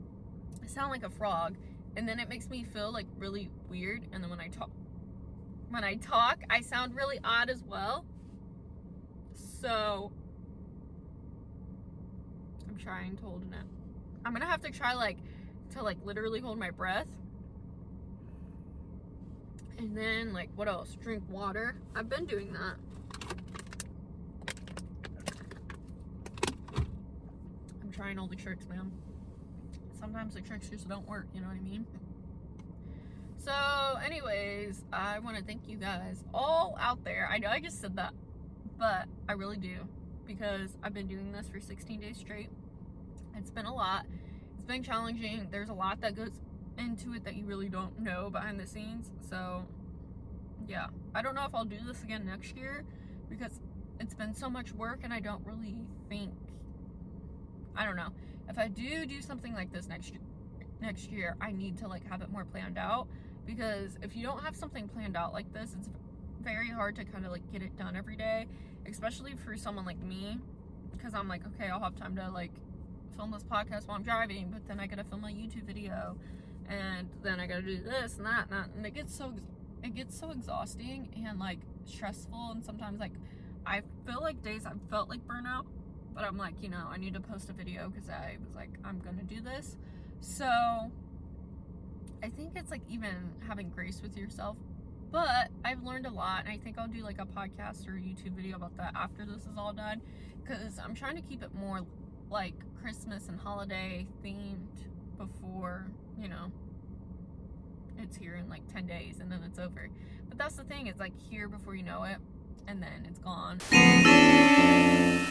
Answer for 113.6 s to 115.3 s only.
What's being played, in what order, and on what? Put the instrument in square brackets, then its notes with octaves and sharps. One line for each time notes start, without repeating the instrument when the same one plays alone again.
[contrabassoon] D1 [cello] F3 B3 [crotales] A#6 D#7 F7
[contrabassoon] E2 [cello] C#4 D4 [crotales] E6 A6 E7
[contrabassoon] F2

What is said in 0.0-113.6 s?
sound like a frog and then it makes me feel like really weird. And then when i talk when i talk i sound really odd as well. So Trying to hold it in. I'm gonna have to try like to like literally hold my breath. And then like what else? Drink water. I've been doing that. I'm trying all the tricks, man. Sometimes the tricks just don't work, you know what I mean? So, anyways, I want to thank you guys all out there. I know I just said that, but I really do because I've been doing this for 16 days straight. It's been a lot. It's been challenging. There's a lot that goes into it that you really don't know behind the scenes. So, yeah. I don't know if I'll do this again next year because it's been so much work and I don't really think I don't know. If I do do something like this next next year, I need to like have it more planned out because if you don't have something planned out like this, it's very hard to kind of like get it done every day, especially for someone like me because I'm like, okay, I'll have time to like film this podcast while I'm driving, but then I gotta film a YouTube video, and then I gotta do this and that and that, and it gets so it gets so exhausting and like stressful, and sometimes like I feel like days I've felt like burnout, but I'm like, you know, I need to post a video because I was like, I'm gonna do this, so I think it's like even having grace with yourself. But I've learned a lot, and I think I'll do like a podcast or a YouTube video about that after this is all done because I'm trying to keep it more like Christmas and holiday themed before, you know, it's here in like 10 days and then it's over. But that's the thing, it's like here before you know it and then it's gone.